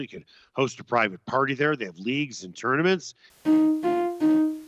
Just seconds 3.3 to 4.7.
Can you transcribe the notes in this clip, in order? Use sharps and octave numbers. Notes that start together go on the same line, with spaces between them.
D#4
F4
D#4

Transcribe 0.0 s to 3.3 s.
You can host a private party there. They have leagues and tournaments,